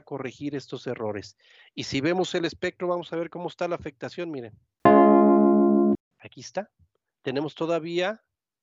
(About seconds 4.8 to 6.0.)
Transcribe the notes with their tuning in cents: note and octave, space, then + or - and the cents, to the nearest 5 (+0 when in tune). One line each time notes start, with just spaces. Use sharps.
G#3 +20 C#4 +20 F4 -10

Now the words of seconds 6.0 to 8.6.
aquí está. Tenemos todavía